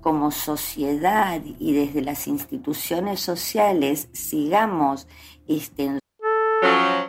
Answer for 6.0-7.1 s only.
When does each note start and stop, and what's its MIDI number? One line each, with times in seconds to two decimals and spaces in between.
6.22 6.75 69
6.62 7.03 53
6.62 7.03 54
6.62 7.03 61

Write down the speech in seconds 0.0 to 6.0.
como sociedad y desde las instituciones sociales sigamos estén